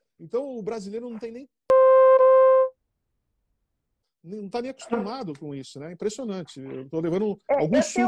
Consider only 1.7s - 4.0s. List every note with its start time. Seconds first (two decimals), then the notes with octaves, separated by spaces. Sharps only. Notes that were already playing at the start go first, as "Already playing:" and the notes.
Already playing: C5
2.19 C5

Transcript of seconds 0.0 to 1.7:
Então o brasileiro não tem nem